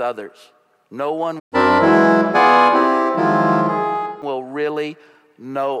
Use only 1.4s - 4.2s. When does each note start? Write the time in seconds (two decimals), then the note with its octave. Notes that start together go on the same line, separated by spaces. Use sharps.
1.54 F#2 C4 D4 A#4 A5 B5
1.81 E3 F#3 G#3 E4
2.34 B3 F4 G#4 D5 F#5 G#5
2.73 C4 E4 G4
3.16 D#3 F3 F#3 G#3 E4 F4
3.68 G#4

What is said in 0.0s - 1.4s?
others. No one